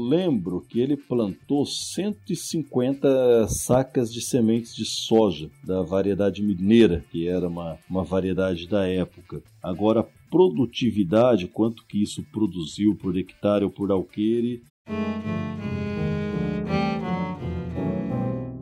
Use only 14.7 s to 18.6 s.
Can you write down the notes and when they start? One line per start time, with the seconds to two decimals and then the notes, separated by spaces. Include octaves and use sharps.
14.87 F#2 D#3 G#3 A3
15.24 G2 D3 F3 A3
15.60 G1 F2 C3 G#3
15.95 F1 D#2 D#3
16.31 D2 D3 F3
16.67 E2 C3 E3 G3 A3 C4
17.03 F#2 D3 F3 F#3
17.39 F1 E2 B2 F3
17.75 G2 D#3 E3 F#3 A3 C#4
18.10 B1 B2 G3 C4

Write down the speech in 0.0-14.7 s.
lembro que ele plantou 150 sacas de sementes de soja da variedade mineira, que era uma, uma variedade da época. Agora, produtividade, quanto que isso produziu por hectare ou por alqueire,